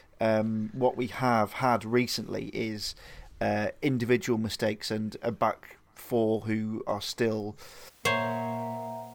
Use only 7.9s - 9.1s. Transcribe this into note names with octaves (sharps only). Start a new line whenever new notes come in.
A#2 C5 C#5 E5 F#5 A#5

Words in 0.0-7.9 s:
um, what we have had recently is uh, individual mistakes and a back four who are still